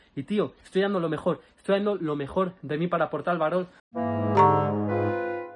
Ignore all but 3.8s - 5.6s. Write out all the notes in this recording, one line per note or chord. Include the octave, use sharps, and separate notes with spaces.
G#2 E3 A#3
D3 G4 A#5 C#6
C4 F4 B4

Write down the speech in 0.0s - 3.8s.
y tío, estoy dando lo mejor, estoy dando lo mejor de mí para aportar valor,